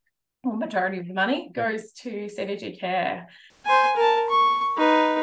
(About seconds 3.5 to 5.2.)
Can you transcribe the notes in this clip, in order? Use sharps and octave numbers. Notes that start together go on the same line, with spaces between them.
C5 G#5
A#4 A5
C#6
D#4 B4